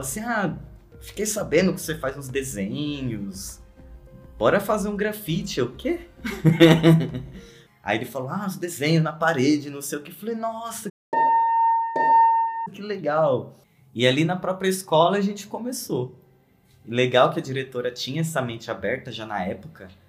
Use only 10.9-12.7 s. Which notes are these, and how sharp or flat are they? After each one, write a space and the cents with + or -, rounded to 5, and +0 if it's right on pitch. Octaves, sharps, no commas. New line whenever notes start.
A#5 -35
A#5 -40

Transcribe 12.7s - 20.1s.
que legal. E ali na própria escola a gente começou. Legal que a diretora tinha essa mente aberta já na época.